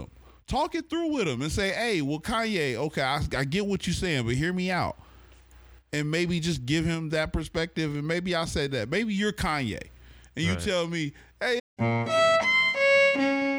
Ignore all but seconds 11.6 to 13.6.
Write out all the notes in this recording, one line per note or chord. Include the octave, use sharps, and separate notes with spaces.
A#2
E5
C6
C#5
C#4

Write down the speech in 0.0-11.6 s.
him. Talk it through with him and say, hey, well, Kanye, okay, I, I get what you're saying, but hear me out. And maybe just give him that perspective. And maybe I said that. Maybe you're Kanye. And you Right. tell me, hey,